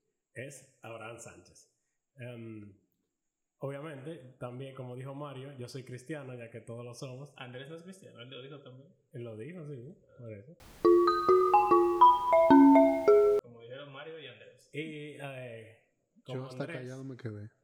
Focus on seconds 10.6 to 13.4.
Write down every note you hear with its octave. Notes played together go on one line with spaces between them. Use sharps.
F4
D#6
F#4
G#5
F4
B5
E5
C#4
E5
G#4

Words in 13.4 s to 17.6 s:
como dijeron Mario y Andrés. Y eh, como Yo hasta Andrés, callado me quedé.